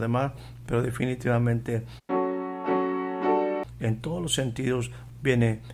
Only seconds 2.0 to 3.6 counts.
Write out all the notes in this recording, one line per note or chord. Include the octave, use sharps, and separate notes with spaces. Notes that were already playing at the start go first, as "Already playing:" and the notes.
F#3 C#4 F#4 A4
F#3 C#4 F#4 A4
G3 D4 F#4 A4